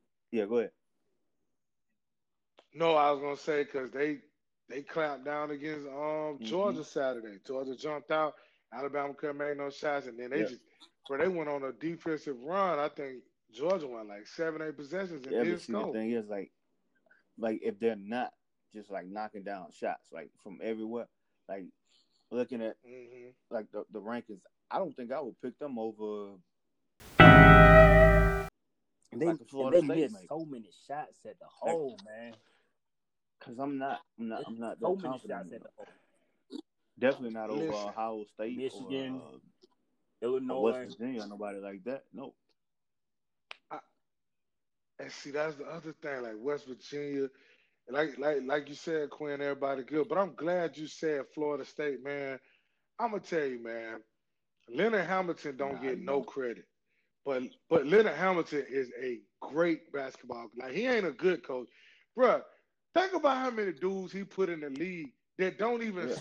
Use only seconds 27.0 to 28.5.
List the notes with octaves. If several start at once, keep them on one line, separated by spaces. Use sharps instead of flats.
G#1 E2 C#3 G4 D#5 E5 F#5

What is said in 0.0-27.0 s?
Yeah, go ahead. No, I was gonna say because they they clamped down against um Mm-hmm. Georgia Saturday. Georgia jumped out. Alabama couldn't make no shots, and then they Yeah. just bro they went on a defensive run. I think Georgia won like seven, eight possessions and Yeah, didn't but see the thing is like, like if they're not just like knocking down shots like from everywhere, like looking at hmm like the, the rankings, I don't think I would pick them over